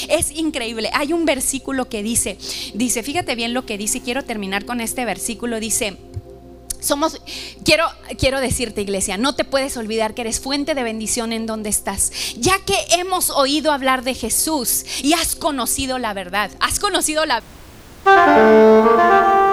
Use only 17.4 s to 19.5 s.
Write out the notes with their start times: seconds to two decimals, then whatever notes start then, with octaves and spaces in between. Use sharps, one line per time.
18.06 G4
18.16 F4
18.26 D4
18.35 A3
18.83 A#3
18.97 F4
19.10 G4
19.23 G4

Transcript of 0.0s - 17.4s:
Es increíble. Hay un versículo que dice, dice, fíjate bien lo que dice, quiero terminar con este versículo, dice, somos, quiero, quiero decirte iglesia, no te puedes olvidar que eres fuente de bendición en donde estás. Ya que hemos oído hablar de Jesús y has conocido la verdad, has conocido la